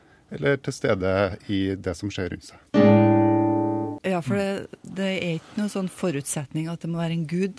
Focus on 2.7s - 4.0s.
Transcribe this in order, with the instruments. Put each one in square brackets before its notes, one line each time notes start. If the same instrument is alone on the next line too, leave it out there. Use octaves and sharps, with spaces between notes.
[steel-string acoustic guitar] A2 G#3 D4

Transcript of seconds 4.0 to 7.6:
Ja, for det, det er ikke noen sånn forutsetning at det må være en gud